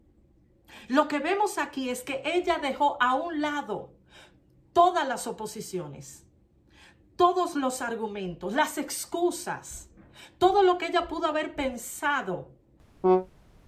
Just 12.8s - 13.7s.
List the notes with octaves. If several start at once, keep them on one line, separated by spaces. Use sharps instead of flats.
F#3